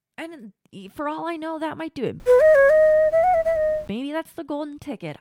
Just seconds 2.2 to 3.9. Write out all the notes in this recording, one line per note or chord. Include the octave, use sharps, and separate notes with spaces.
B4
D#5
C#5
D#5
E5
F#5
E5
E5
D#5